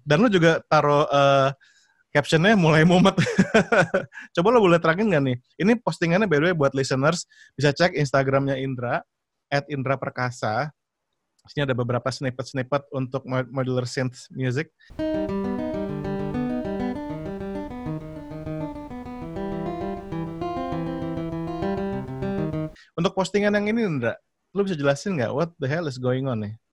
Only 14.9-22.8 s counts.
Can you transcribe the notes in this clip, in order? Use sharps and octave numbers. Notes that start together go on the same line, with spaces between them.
D#4
G3
G3
B3
D#4
G3
D3
G3
D3
B3
D#4
G3
B3
D4
D#3
G3
G3
D4
B3
D#3
D#3
D4
D#3
D#3
D4
D4
B3
B3
E3
G3
E3
F4
G3
G3
E3
E3
F4
C4
E3
C4
E3
E3
E3
F4
G3
G3
C3
C3
G3
D#3
D#3